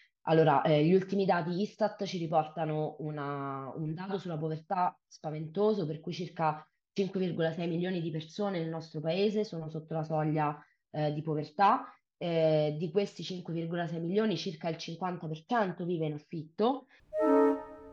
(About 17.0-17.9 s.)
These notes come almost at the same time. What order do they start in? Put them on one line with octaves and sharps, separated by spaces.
D#5 A4 D#4 C#4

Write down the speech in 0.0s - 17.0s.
Allora, eh, gli ultimi dati Istat ci riportano una- un dato sulla povertà spaventoso, per cui circa 5,6 milioni di persone nel nostro paese sono sotto la soglia eh, di povertà. Eh, di questi 5,6 milioni, circa il 50% vive in affitto,